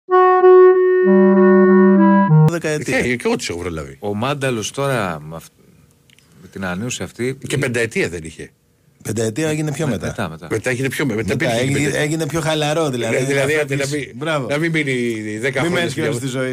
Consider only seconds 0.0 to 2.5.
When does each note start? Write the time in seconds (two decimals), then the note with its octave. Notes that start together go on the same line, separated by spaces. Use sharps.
0.11 F#4
0.42 F#4
0.73 F#4
1.04 G3
1.35 F#4
1.66 G3
1.98 E4
2.29 D#3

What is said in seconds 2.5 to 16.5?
δεκαετία. Ε, και εγώ τις έχω προλάβει. Ο Μάνταλος τώρα με, αυ- με την ανανέωση αυτή. Και πενταετία δεν είχε. Πενταετία έγινε πιο Με- μετά. μετά, μετά. Μετά έγινε πιο μετά. Μετά υπήρχε και έγινε, πενταετία. έγινε πιο χαλαρό δηλαδή. Δηλαδή, δηλαδή Να άντε να φεύγεις- μην, Μπράβο. να μην μείνει 10 Μην χρόνια. μένεις και όλη στην τη ζωή